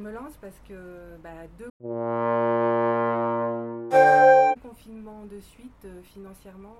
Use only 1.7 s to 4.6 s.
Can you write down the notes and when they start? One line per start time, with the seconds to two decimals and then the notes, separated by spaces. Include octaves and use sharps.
1.83 A#2
3.93 D3 C5 G5